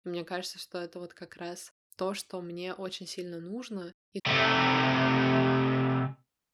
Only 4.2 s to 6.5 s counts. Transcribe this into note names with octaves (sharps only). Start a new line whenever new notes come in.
C3 A3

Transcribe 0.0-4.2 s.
И мне кажется, что это вот как раз то, что мне очень сильно нужно, и